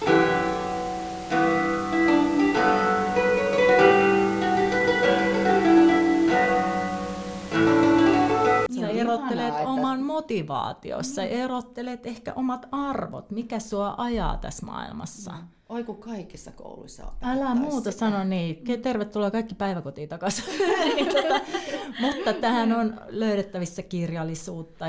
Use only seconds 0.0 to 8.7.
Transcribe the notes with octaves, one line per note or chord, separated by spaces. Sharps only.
A4
F#2 E3 B3 G4
G2 E3 B3
E4
D4
G4
G2 F#3 B3 A4
B4
C#5
C#5
B4
F#4
A2 G3 B3 G4
F#4
G4
B4
B4
A2 G3 B3 C#5
B4
A4
F#4
G4
E4
D4
E4
G2 F#3 B3
A2 E3 A3
D4
D4
E4
G4
F#4
A4
B3